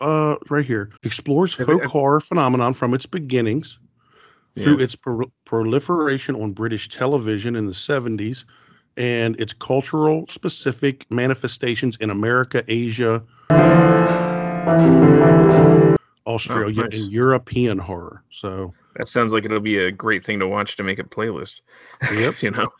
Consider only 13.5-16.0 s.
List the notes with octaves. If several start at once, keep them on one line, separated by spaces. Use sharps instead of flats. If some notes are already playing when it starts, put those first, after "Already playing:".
Already playing: D3 E3
F3
E3
C3
D3
E3
G3
E3
D3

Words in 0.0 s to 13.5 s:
Uh, right here explores folk it- horror phenomenon from its beginnings through Yeah. its pro- proliferation on British television in the 70s and its cultural specific manifestations in America, Asia,